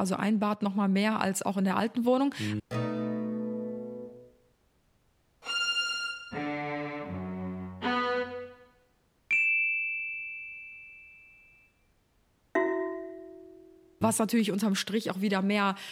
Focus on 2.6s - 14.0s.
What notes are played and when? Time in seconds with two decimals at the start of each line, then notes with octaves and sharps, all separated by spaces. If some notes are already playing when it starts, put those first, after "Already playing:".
2.71 B2 A3 D#4
5.45 F6
6.32 D3
7.06 F#2
7.82 B3
9.31 D7 E7
12.55 E4 F#4 E5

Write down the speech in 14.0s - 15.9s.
was natürlich unterm Strich auch wieder mehr